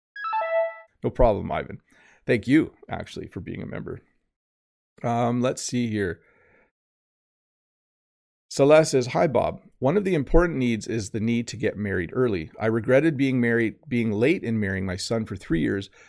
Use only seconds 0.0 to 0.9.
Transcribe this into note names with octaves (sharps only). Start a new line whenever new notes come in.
G#6
E6
A5
E5